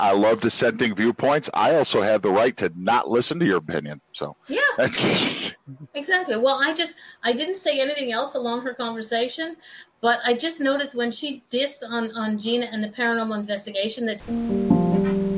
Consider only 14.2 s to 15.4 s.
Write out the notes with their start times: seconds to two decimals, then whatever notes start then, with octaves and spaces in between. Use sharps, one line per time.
14.28 A#3
14.49 G3
14.70 F3
14.92 G3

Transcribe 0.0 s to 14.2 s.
I love dissenting viewpoints. I also have the right to not listen to your opinion. So yeah, exactly. Well, I just I didn't say anything else along her conversation, but I just noticed when she dissed on on Gina and the paranormal investigation that